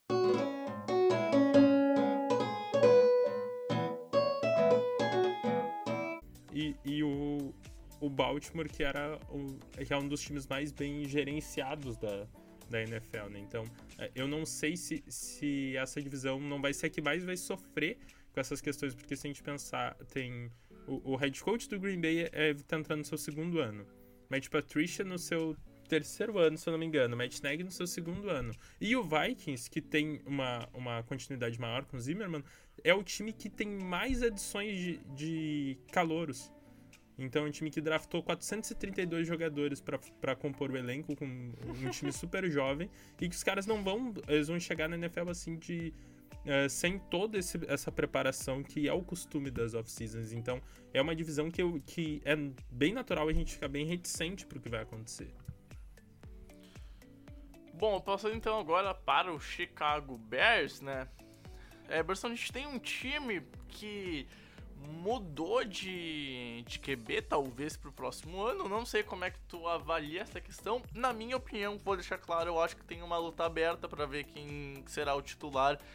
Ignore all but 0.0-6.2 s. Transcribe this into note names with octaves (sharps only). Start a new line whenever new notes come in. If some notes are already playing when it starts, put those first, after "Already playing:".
F#4
G#3 B3
E4
C#4
G#2
F#4
G#3 B3 E4
C#4
G#2 C#4
G#3 B3
B4
G#2 G#4
C#5
E3 G#3 B3 B4
G#2
E3 G#3 B3
E2 C#5
E5
E3 G#3 B3
B4
E2 G#4
F#4
G#4
E3 G#3 B3
E2 E4